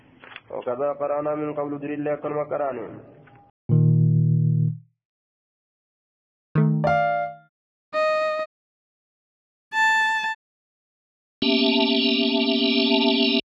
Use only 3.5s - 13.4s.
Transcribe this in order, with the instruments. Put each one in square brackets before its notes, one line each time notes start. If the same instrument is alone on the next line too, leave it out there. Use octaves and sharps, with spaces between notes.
[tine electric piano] A#2 D#3
[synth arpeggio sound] D#3 A3
[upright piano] D5 F5
[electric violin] D#5
[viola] A5
[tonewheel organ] A#3 B3 C#4 G4 E5 A5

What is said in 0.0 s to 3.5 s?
وكذا قرأنا من قول در الله كنما قرأني